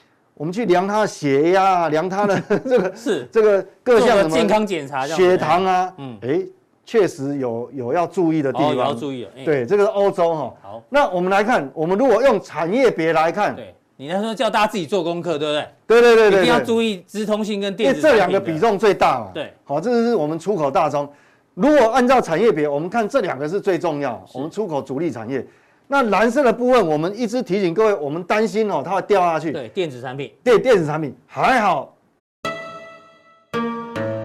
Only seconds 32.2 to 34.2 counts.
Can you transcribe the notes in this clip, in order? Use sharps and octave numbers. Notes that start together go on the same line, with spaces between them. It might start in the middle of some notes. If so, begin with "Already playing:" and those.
E5
A#3
A2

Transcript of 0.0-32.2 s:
我们去量他的血压，量他的 这个是这个各项什么健康检查，血糖啊，嗯，哎，确实有有要注意的地方，要注意。对，这个是欧洲哈。好，那我们来看，我们如果用产业别来看，对，你那时候叫大家自己做功课，对不对？对对对对，一定要注意资通信跟电子，这两个比重最大嘛。对，好，这是我们出口大宗。如果按照产业别，我们看这两个是最重要，我们出口主力产业。那蓝色的部分，我们一直提醒各位，我们担心哦，它会掉下去。对，电子产品。对，电子产品还好，